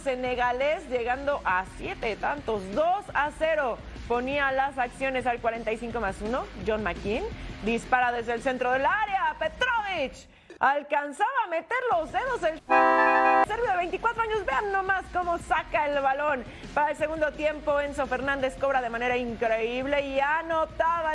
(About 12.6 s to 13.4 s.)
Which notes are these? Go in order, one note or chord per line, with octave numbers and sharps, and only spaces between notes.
C4 E4 G4 G#5
A5
G#5
A5
G#5